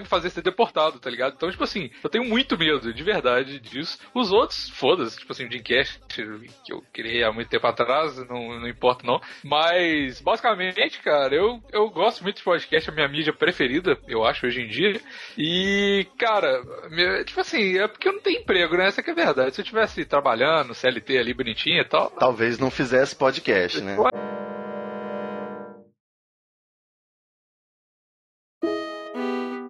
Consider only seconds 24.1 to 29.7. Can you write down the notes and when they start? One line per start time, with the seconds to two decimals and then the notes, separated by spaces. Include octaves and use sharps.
24.12 G2 A#2 D3 G3 G#3
28.63 E4 G#4 D#5
29.14 B3 G4